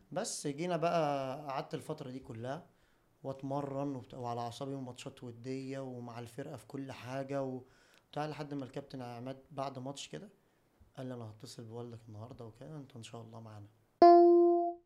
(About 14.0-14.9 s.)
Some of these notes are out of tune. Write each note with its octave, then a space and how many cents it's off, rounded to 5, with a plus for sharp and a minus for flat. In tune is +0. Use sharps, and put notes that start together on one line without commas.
F4 -20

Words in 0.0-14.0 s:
بس جينا بقى قعدت الفترة دي كلها واتمرن وعلى أعصابي وماتشات ودية ومع الفرقة في كل حاجة وبتاع لحد ما الكابتن عماد بعد ماتش كده قال لي أنا هتصل بوالدك النهارده وكده أنت إن شاء الله معانا.